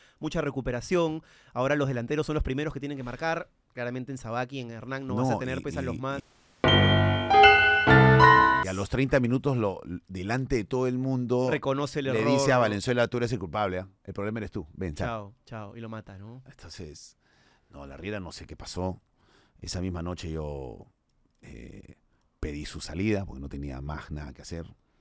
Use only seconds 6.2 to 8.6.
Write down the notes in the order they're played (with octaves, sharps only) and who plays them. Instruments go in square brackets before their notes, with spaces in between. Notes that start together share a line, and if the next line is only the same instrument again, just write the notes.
[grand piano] G1 G7
G#4 G5
F#6 C7 E7 F#7
C2 A4 F6 A6
B5 C6 F#6 A#6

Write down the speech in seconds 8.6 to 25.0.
Y a los 30 minutos, lo, delante de todo el mundo, reconoce el le error. dice a. Valenzuela, tú eres el culpable. ¿ah? El problema eres tú. Ven, sal". Chao, chao. Y lo mata, ¿no? Entonces, no, la Riera no sé qué pasó. Esa misma noche yo eh, pedí su salida porque no tenía más nada que hacer.